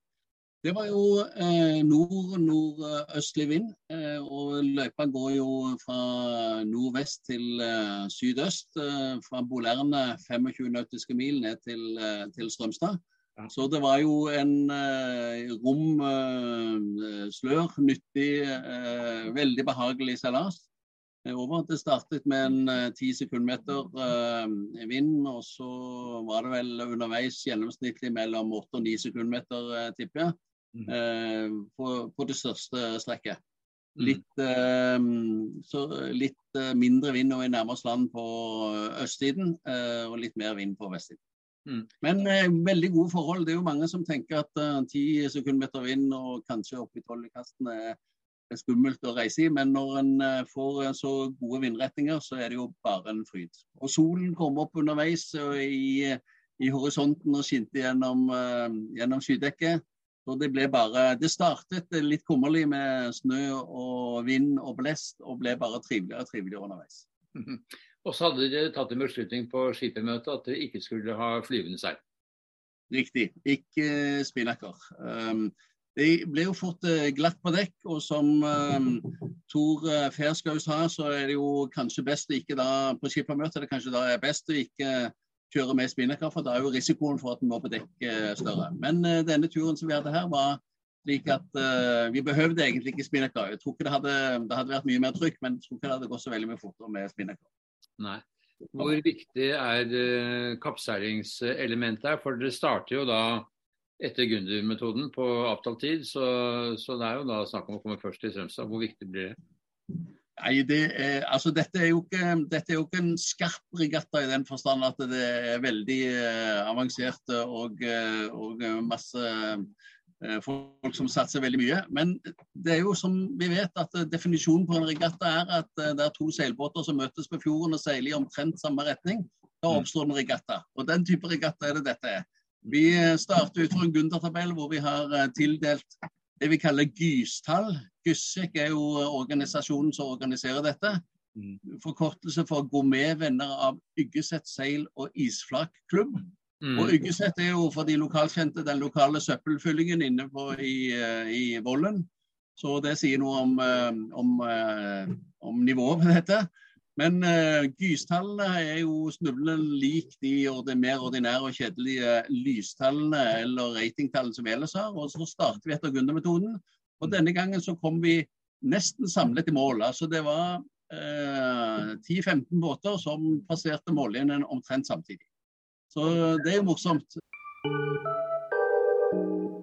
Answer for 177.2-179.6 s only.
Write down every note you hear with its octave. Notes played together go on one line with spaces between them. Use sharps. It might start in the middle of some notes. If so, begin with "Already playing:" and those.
D6
D3 G#4 A4 D6 F#6
E5
G#4 A#4 B4 D5 G5
F#3 D#4 G#4